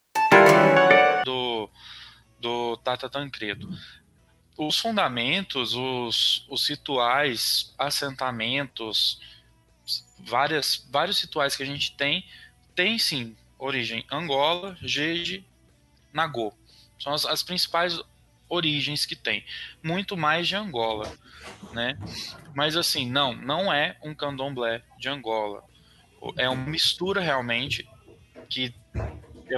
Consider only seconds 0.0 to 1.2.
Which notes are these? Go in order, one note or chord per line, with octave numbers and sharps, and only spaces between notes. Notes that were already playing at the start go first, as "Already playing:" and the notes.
A5
D#3 G3 E4 F4 A4 A#4 E5 F#6
E3 F#3 C#4
C#5 F#5
A4 A#4 C5 D5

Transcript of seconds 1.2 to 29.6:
do, do Tata Tancredo os fundamentos, os, os rituais, assentamentos, várias, vários rituais que a gente tem, tem sim origem Angola, Jeje, Nagô. São as, as principais origens que tem. Muito mais de Angola, né? Mas assim, não, não é um candomblé de Angola. É uma mistura realmente que é